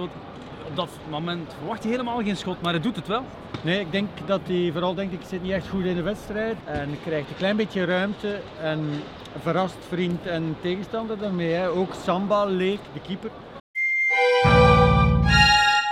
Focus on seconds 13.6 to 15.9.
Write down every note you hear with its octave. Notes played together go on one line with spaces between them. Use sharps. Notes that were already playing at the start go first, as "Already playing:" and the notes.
C7
B4 G5
A1 D2 C3 D6
G#5 F6 G#6 A#6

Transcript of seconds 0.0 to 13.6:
Want op dat moment verwacht hij helemaal geen schot, maar hij doet het wel. Nee, ik denk dat hij vooral denkt ik zit niet echt goed in de wedstrijd en krijgt een klein beetje ruimte en verrast vriend en tegenstander daarmee. Hè. Ook Samba leek, de keeper,